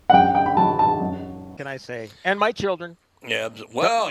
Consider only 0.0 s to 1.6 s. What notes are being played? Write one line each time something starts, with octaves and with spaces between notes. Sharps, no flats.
F#5
F#2 G5
G5
B5
F#3 A5
A5
F#2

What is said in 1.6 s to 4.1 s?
can I say? And my children. Yeah. Well,